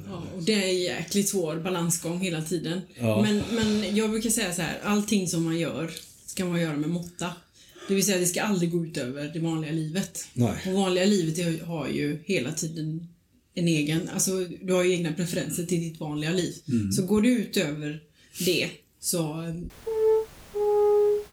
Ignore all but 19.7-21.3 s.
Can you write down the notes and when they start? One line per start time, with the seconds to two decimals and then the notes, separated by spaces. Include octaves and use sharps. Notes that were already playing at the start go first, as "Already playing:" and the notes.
19.87 A4
20.56 G#4